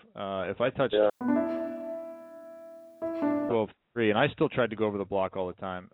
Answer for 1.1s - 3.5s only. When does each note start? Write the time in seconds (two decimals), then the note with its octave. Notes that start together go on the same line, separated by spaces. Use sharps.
1.21 B3
1.28 D4
1.36 E4
3.02 E4
3.22 D4